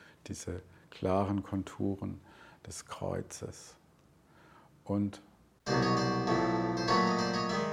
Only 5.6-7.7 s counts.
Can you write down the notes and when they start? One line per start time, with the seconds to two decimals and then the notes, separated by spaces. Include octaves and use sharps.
5.67 C2 B2 F#3 C5 D5
5.82 C#5 D#5
5.97 C5 D5
6.27 B1 A2 F3 A3
6.77 C5
6.88 A#2 F#3 A3 C#4 B4 C#5
7.07 D#5
7.19 C5 D5
7.34 C#5 D#5
7.49 D#3 G#3 D5 E5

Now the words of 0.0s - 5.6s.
diese klaren Konturen des Kreuzes. Und